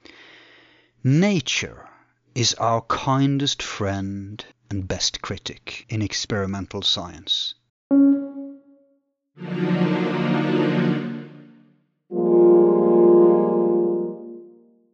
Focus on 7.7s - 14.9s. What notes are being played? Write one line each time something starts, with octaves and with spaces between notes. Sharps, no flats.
C#4
D3 F3 F#3 A#3 D4 D#4
F3 G3 G#3 A#3 F4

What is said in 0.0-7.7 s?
Nature is our kindest friend and best critic in experimental science.